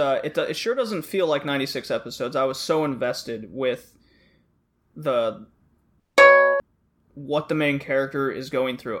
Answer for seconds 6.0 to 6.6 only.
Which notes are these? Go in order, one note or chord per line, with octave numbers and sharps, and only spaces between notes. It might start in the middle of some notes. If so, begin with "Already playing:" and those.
B2 C#5